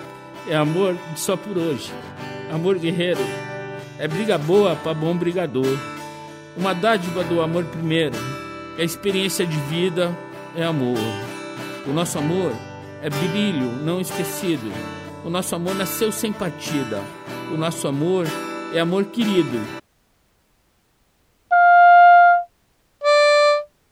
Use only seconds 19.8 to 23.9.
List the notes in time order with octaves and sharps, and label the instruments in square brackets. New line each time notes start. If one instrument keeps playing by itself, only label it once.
[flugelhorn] F5
[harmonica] D5